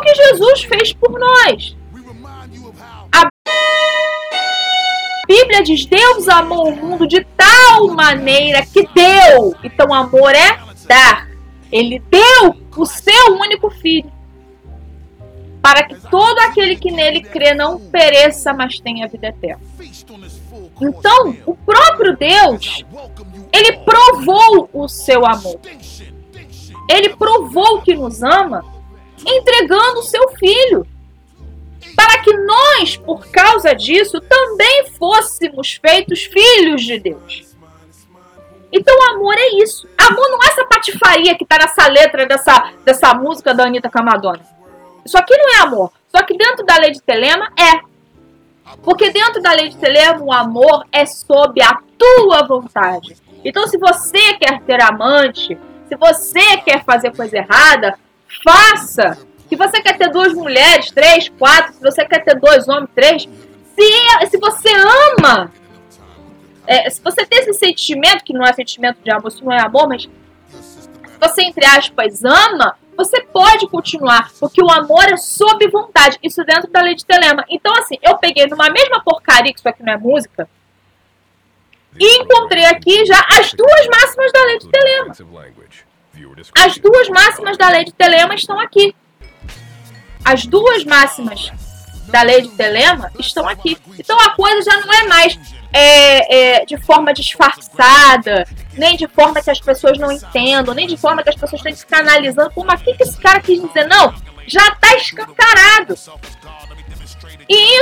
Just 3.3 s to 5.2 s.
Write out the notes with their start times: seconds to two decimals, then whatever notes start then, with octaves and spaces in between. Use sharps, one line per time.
3.46 D#5 B5
4.32 F#5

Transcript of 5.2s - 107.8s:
Bíblia diz: Deus amou o mundo de tal maneira que deu. Então, amor é dar. Ele deu o seu único filho. Para que todo aquele que nele crê não pereça, mas tenha vida eterna. Então, o próprio Deus, ele provou o seu amor. Ele provou que nos ama entregando o seu filho. Para que nós, por causa disso, também fôssemos feitos filhos de Deus. Então, amor é isso. Amor não é essa patifaria que está nessa letra dessa, dessa música da Anitta Camadonna. Isso aqui não é amor. Só que dentro da lei de Telema é. Porque dentro da lei de Telema, o amor é sob a tua vontade. Então, se você quer ter amante, se você quer fazer coisa errada, faça. Se você quer ter duas mulheres, três, quatro, se você quer ter dois homens, três, se, se você ama, é, se você tem esse sentimento, que não é sentimento de amor, isso não é amor, mas você, entre aspas, ama, você pode continuar, porque o amor é sob vontade. Isso dentro da lei de Telema. Então, assim, eu peguei numa mesma porcaria, que isso aqui não é música, e encontrei aqui já as duas máximas da lei de Telema. As duas máximas da lei de Telema estão aqui. As duas máximas da lei de Telema estão aqui. Então a coisa já não é mais é, é, de forma disfarçada, nem de forma que as pessoas não entendam, nem de forma que as pessoas estão se canalizando. Pô, mas o que, que esse cara quis dizer? Não, já está escancarado. E